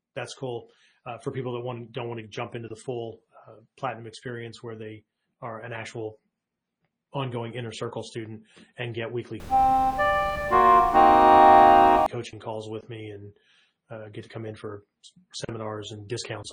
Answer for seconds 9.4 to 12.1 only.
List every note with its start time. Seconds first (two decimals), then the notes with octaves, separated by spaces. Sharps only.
9.50 C4
9.98 D5
10.51 A#3 F4 F#4
10.93 A#3 C4 D#4 F#4